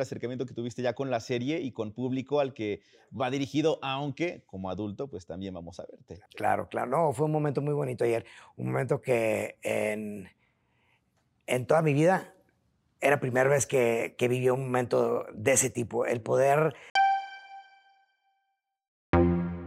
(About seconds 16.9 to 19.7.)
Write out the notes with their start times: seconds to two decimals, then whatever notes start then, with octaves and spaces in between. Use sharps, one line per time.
16.95 G5
19.13 F2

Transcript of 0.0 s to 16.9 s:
acercamiento que tuviste ya con la serie y con público al que va dirigido, aunque como adulto, pues también vamos a verte. Claro, claro. No, fue un momento muy bonito ayer. Un momento que en, en toda mi vida era la primera vez que, que viví un momento de ese tipo. El poder